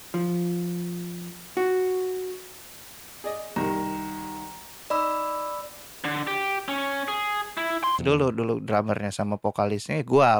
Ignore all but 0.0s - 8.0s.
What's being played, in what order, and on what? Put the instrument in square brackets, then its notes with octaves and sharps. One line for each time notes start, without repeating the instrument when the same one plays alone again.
[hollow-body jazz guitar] F3
F#4
[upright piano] G#4 D5 D#5
[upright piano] C2 D#3 [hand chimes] A#5
[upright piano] D#4 [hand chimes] D5 B5 E6
[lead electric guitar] D3
G4
C#4
G#4
E4
C6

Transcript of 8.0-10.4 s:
Hmm. dulu, dulu drummernya sama vokalisnya gua